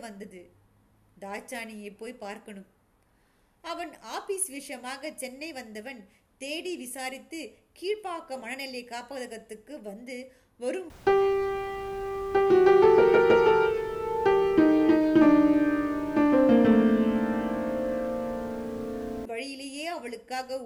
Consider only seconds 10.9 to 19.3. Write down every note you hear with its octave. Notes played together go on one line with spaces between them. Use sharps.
G4
G4
F#4
G4
A4
A#4
A#4
A#4
A4
G4
D#4
D#4
D#4
D4
D4
C4
A#3
A3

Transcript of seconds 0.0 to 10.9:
வந்தது. தாச்சானியை போய் பார்க்கணும். அவன் ஆபீஸ் விஷயமாக சென்னை வந்தவன் தேடி விசாரித்து கீழ்ப்பாக்க மனநிலை காப்பகத்துக்கு வந்து வரும்